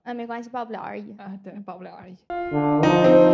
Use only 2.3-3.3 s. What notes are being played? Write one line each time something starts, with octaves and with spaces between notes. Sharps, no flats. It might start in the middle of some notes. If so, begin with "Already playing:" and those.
Already playing: F4
D3
F3 D#4
C4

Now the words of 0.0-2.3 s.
啊没关系，报不了而已。啊，对，报不了而已。